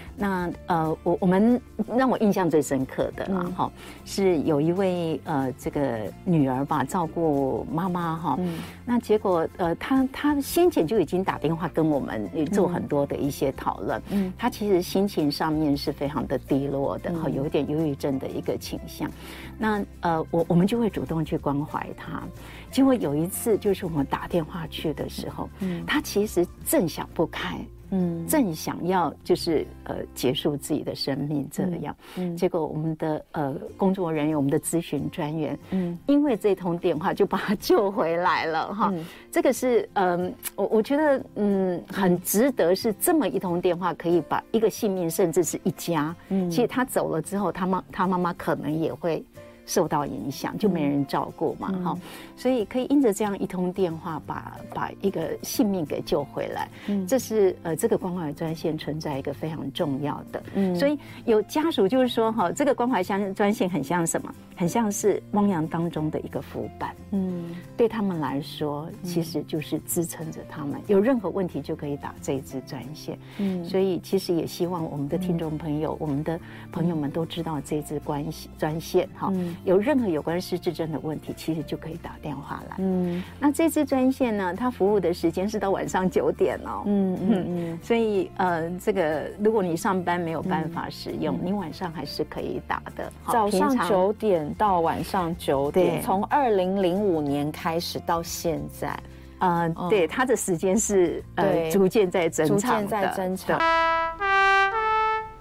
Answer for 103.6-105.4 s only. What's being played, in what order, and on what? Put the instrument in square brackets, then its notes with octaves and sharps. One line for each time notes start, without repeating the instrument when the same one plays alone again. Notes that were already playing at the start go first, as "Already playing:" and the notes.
Already playing: [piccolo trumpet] E4
G4
A4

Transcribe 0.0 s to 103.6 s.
那呃，我我们让我印象最深刻的啦，哈，是有一位呃这个女儿吧，照顾妈妈哈，那结果呃，她她先前就已经打电话跟我们做很多的一些讨论，嗯，她其实心情。上面是非常的低落的，哈，有一点忧郁症的一个倾向。那呃，我我们就会主动去关怀他。结果有一次，就是我们打电话去的时候，嗯，他其实正想不开。嗯，正想要就是呃结束自己的生命这样，嗯，结果我们的呃工作人员，我们的咨询专员，嗯，因为这通电话就把他救回来了哈，这个是嗯，我我觉得嗯很值得，是这么一通电话可以把一个性命，甚至是一家，嗯，其实他走了之后，他妈他妈妈可能也会。受到影响就没人照顾嘛，哈、嗯，所以可以因着这样一通电话把把一个性命给救回来，嗯，这是呃这个关怀专线存在一个非常重要的，嗯，所以有家属就是说哈，这个关怀相专线很像什么？很像是汪洋当中的一个浮板，嗯，对他们来说其实就是支撑着他们，有任何问题就可以打这一支专线，嗯，所以其实也希望我们的听众朋友、我们的朋友们都知道这支关系专线哈。有任何有关失智症的问题，其实就可以打电话来。嗯，那这支专线呢，它服务的时间是到晚上九点哦。嗯嗯嗯， 所以呃，这个如果你上班没有办法使用，你晚上还是可以打的。早上九点到晚上九点，从二零零五年开始到现在。呃，对，他的时间是呃逐渐在增长，逐渐在增长。